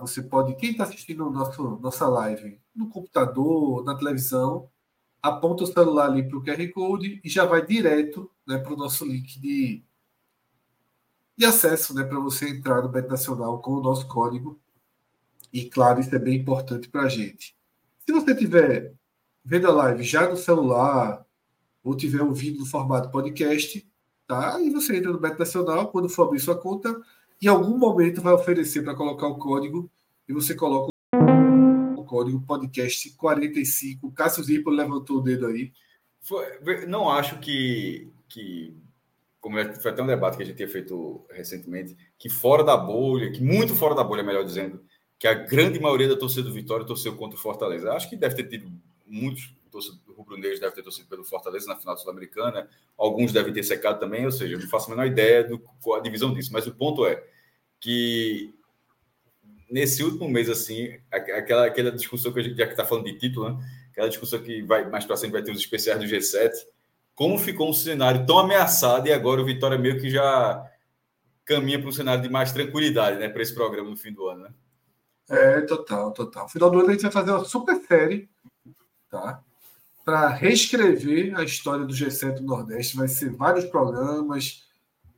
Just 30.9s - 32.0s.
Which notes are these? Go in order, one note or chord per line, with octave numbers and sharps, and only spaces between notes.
B3
D#3
C4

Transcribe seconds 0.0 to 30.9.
Você pode, quem está assistindo nosso, nossa live no computador, na televisão, aponta o celular ali para o QR Code e já vai direto né, para o nosso link de, de acesso né, para você entrar no Bet Nacional com o nosso código. E claro, isso é bem importante para a gente. Se você tiver vendo a live já no celular ou tiver ouvindo no formato podcast, tá? E você entra no Bet Nacional, quando for abrir sua conta, em algum momento vai oferecer para colocar o código e você coloca